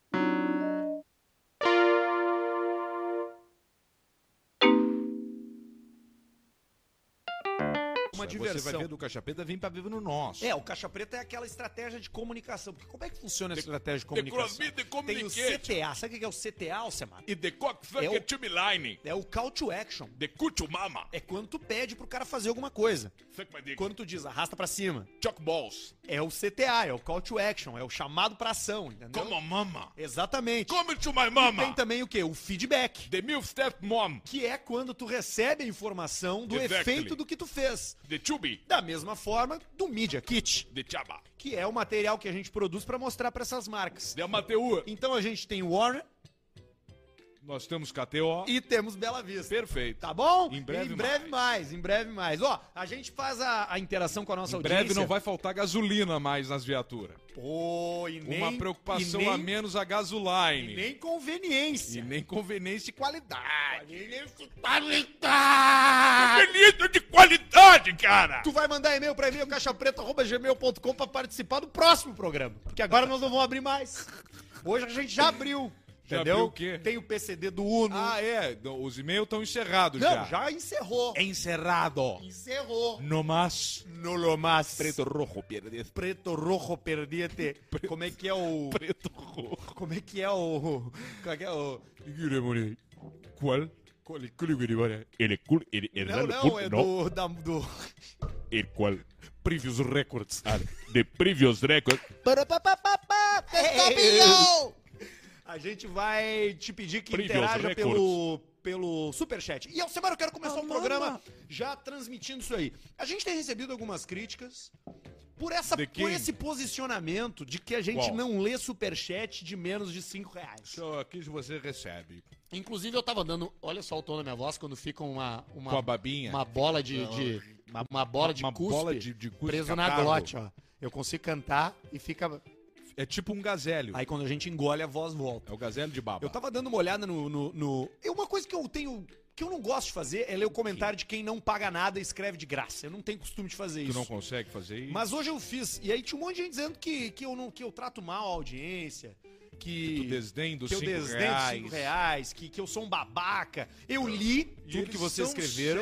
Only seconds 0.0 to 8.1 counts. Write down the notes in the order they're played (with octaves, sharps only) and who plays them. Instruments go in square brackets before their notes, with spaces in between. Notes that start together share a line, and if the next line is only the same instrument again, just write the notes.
[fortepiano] F#3 [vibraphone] C4 D#4 F4 [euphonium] D4
[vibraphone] D#5
[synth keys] F4 A#4 D5
[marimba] A#3 C4 D#4 G4 B4
[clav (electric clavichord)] F5
G4
D2
D4
B4